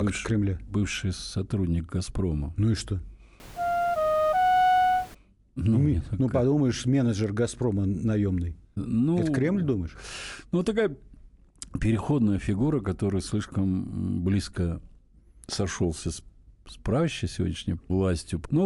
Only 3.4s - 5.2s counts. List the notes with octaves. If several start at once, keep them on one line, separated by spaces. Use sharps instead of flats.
F5
D#5
F#5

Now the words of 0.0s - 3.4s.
бывший, Кремля? бывший сотрудник «Газпрома». Ну и что?